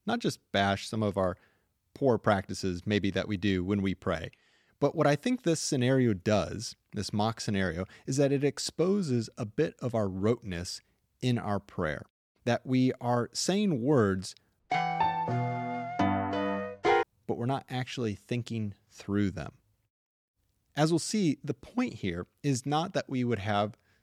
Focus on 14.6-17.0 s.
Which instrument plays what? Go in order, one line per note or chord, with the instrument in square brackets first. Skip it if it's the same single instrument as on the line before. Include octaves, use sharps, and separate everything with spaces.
[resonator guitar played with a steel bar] E3 F#5 [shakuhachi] G5
[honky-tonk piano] A5
[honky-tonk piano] B2 [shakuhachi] F5
[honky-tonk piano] G2 [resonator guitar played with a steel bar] B3
[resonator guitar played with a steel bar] B4 [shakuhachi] D#5
[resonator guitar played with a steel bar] F4 G#4 B4 [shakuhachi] A#4 [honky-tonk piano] F#5 G5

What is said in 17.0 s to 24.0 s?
but we're not actually thinking through them. As we'll see, the point here is not that we would have